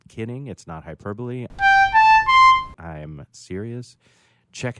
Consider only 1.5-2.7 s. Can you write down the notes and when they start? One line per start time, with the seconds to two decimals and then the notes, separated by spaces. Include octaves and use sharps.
1.61 G5
1.94 A5
2.28 C6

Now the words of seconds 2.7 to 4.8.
I'm serious check